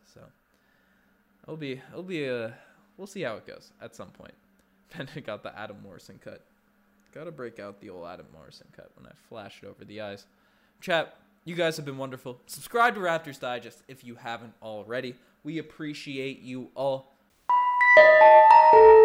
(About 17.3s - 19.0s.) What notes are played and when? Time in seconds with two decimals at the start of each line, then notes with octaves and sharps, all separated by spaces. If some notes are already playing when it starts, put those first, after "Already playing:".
17.49 B5
17.81 B6
17.97 D#5
18.21 A5
18.51 A#5
18.73 A4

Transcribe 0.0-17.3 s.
So it'll be it'll be a we'll see how it goes at some point. Ben got the Adam Morrison cut. Gotta break out the old Adam Morrison cut when I flash it over the eyes. Chat, you guys have been wonderful. Subscribe to Raptors Digest if you haven't already. We appreciate you all